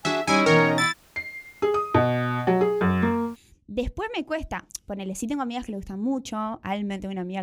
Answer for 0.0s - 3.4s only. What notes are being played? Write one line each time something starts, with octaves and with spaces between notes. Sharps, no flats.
D4 F#4 G#4 E5 G#5
G3 C#4 D#4 E4 G#5 A#5
B2 E3 A#4 C#5 G5
E4 A6
C7
G#4
D#6
B2
F#3
G#4
F#2
A#3